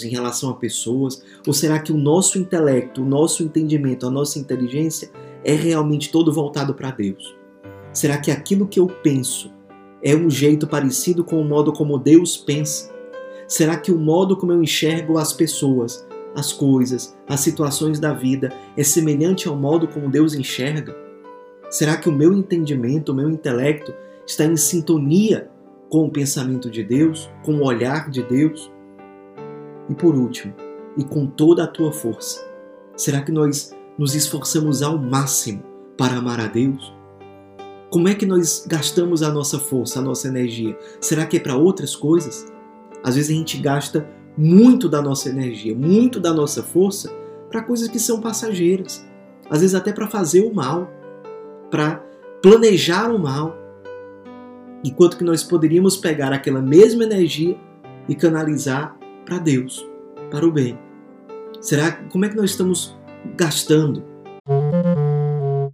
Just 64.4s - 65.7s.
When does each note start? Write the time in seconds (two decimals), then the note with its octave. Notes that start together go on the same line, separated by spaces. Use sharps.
64.49 C#3
64.61 D3
64.72 F3
64.84 F3
64.95 D3
65.41 C#3